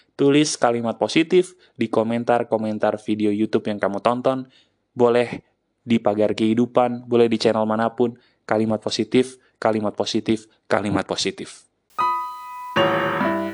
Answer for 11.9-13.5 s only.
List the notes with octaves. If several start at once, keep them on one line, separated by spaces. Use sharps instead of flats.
B5 D#6
D#1 A1 C#5 F7
G2 E4